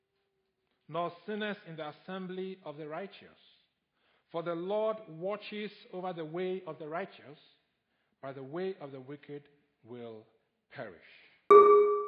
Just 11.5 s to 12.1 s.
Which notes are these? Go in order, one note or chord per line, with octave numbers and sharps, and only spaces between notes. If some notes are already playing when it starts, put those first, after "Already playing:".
G#4